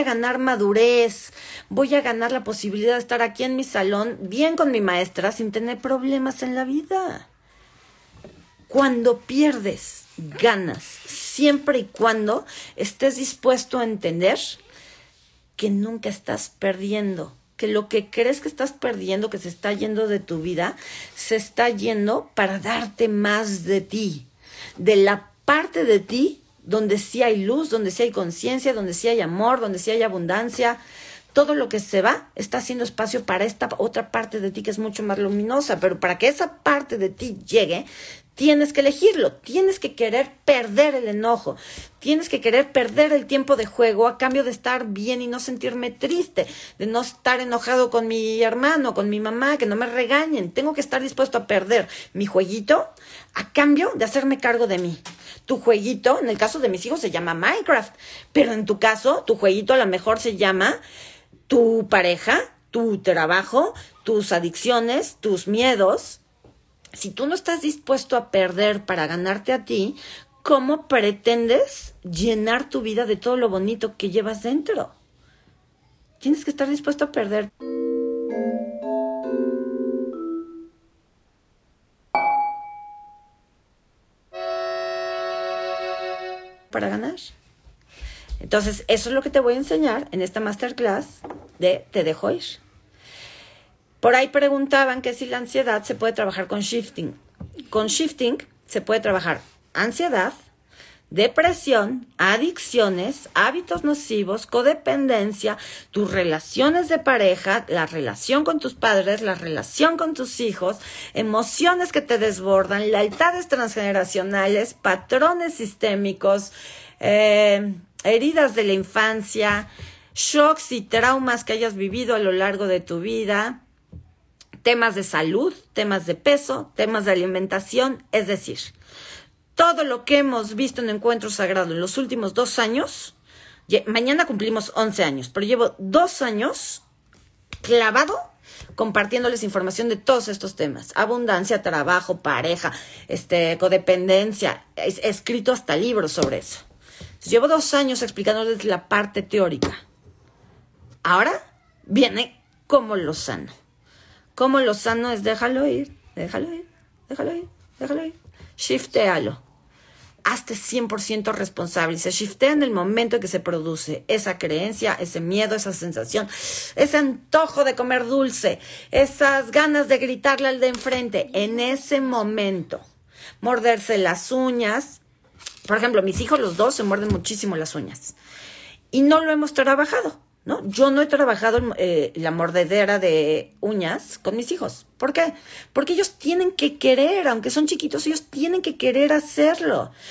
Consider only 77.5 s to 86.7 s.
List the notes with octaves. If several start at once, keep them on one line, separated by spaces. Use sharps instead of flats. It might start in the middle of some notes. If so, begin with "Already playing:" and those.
C4 E4 A#4 C#5
A3 A#3 G#4 C5 D#5 F5
D5
C4 G#4 E5 A5
B3 C4 F#4 G4 A4 C5
E4
G#5
F#4 C#5 E5